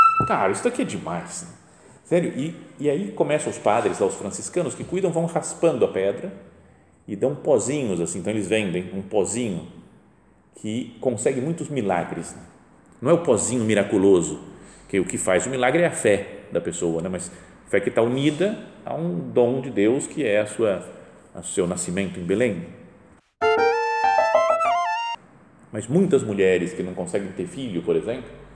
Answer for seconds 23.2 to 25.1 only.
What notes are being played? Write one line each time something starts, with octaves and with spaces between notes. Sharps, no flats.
A4 F5
A#4 G5
A5
G5
E5
E5 C6
E5 E6
E6
F5 D6
A#5
C6
A5
A#5